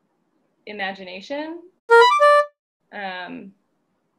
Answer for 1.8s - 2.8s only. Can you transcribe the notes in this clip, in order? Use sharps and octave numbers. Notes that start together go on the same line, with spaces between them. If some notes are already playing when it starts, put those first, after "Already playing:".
A#4
B5
D6
D5